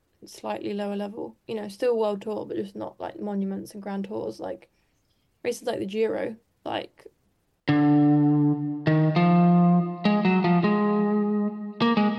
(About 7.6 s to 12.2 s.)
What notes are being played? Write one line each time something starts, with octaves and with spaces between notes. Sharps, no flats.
D3
D#3
F3
G#3
F#3
F3
G#3
A#3
G#3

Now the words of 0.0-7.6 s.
slightly lower level, you know, still World Tour, but just not like monuments and Grand Tours, like races like the Giro, like,